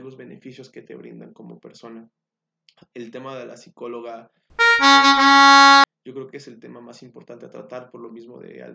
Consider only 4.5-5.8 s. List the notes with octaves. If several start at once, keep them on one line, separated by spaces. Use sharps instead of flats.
A#4
C#4
C#4
C#4